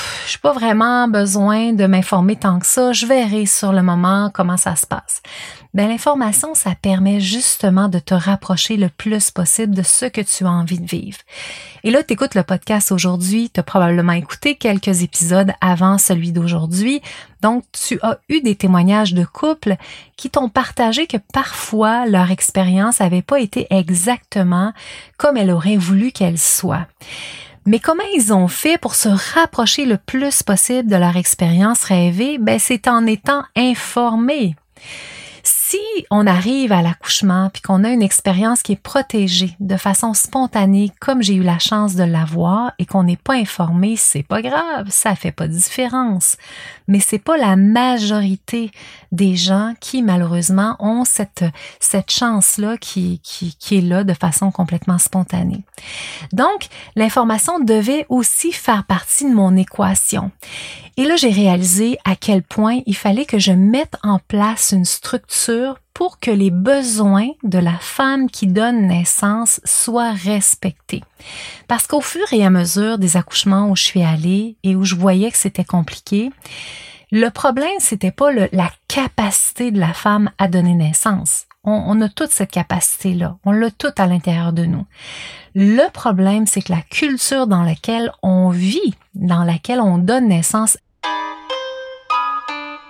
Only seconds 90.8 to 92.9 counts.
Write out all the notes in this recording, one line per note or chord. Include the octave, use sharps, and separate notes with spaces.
D#4 G#4 D5 B5
C5 G6
C#4 B5 D#6
D4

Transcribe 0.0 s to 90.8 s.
je n'ai pas vraiment besoin de m'informer tant que ça. Je verrai sur le moment comment ça se passe. Ben, l'information, ça permet justement de te rapprocher le plus possible de ce que tu as envie de vivre. Et là, tu écoutes le podcast aujourd'hui, tu as probablement écouté quelques épisodes avant celui d'aujourd'hui. Donc, tu as eu des témoignages de couples qui t'ont partagé que parfois leur expérience n'avait pas été exactement comme elle aurait voulu qu'elle soit. Mais comment ils ont fait pour se rapprocher le plus possible de leur expérience rêvée? Ben, c'est en étant informés si on arrive à l'accouchement puis qu'on a une expérience qui est protégée de façon spontanée, comme j'ai eu la chance de l'avoir, et qu'on n'est pas informé, c'est pas grave, ça fait pas de différence. Mais c'est pas la majorité des gens qui malheureusement ont cette cette chance là qui, qui qui est là de façon complètement spontanée. Donc l'information devait aussi faire partie de mon équation. Et là j'ai réalisé à quel point il fallait que je mette en place une structure pour que les besoins de la femme qui donne naissance soient respectés. Parce qu'au fur et à mesure des accouchements où je suis allée et où je voyais que c'était compliqué, le problème, c'était pas la capacité de la femme à donner naissance. On, on a toute cette capacité-là. On l'a toute à l'intérieur de nous. Le problème, c'est que la culture dans laquelle on vit, dans laquelle on donne naissance